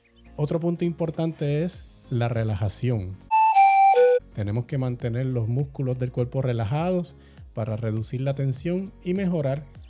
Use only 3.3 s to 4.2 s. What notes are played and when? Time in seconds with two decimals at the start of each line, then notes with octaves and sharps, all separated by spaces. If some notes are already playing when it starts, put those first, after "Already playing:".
Already playing: A5
3.54 G5
3.95 B4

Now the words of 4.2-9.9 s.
Tenemos que mantener los músculos del cuerpo relajados para reducir la tensión y mejorar